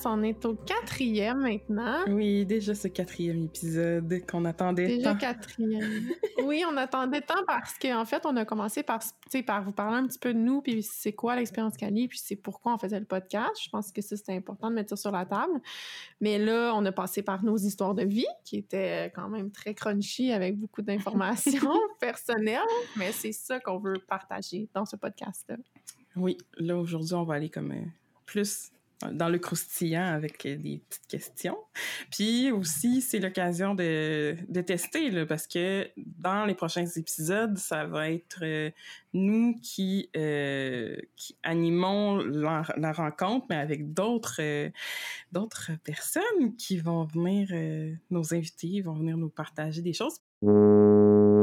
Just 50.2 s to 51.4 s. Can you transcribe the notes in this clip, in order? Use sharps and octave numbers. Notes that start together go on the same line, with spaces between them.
G#2